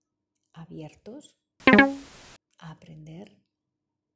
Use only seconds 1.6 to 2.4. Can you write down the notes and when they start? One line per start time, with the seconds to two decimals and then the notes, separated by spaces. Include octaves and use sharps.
1.67 C4
1.73 G#3
1.78 C#4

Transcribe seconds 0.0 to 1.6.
abiertos